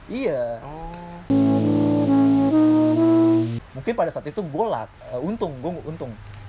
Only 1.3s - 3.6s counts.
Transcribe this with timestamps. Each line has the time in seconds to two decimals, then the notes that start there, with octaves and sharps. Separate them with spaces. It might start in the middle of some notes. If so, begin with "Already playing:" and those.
Already playing: A2 E3 C#4
1.62 D4
2.07 C#4
2.51 A#2 D#4
2.96 E4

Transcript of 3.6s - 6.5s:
Mungkin pada saat itu gue lah untung gue untung.